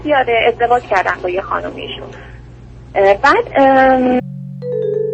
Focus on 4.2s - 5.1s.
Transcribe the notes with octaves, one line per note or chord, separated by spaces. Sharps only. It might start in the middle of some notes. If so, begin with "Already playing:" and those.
Already playing: C#3 F#3
B4
A4
G#4
A4